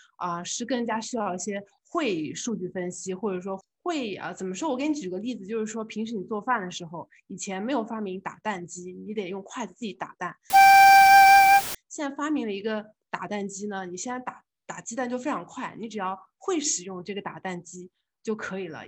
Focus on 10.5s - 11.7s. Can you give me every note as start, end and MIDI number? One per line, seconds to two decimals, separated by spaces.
10.53 11.57 79